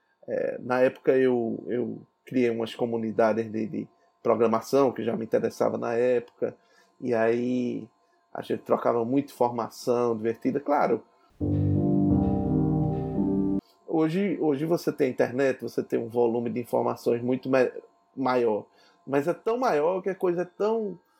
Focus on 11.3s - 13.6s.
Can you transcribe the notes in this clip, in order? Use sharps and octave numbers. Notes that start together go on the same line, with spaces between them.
G1
G2 F3
C2
C3 D#3
C3
G3 D4 G4